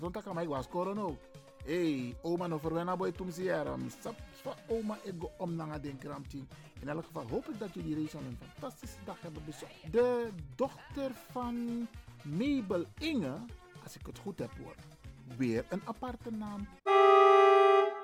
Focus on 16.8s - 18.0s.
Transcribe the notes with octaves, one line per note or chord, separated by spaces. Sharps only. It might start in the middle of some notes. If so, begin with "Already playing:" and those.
G4 G#4 E5 D#6